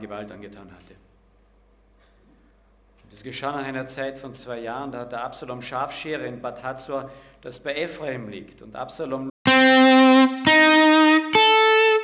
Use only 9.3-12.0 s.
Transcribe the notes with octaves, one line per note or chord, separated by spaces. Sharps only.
C4
D#4
A4